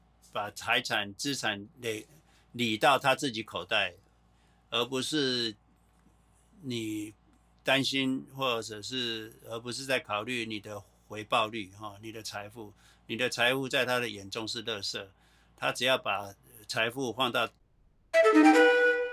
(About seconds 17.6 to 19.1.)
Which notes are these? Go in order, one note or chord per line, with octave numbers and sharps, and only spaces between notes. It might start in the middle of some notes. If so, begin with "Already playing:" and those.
E5
A4
D#4
G5
B4